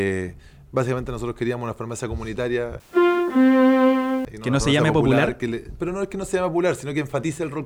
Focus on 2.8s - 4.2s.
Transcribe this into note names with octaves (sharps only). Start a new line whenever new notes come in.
F4
C4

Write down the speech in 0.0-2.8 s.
Básicamente nosotros queríamos una farmacia comunitaria.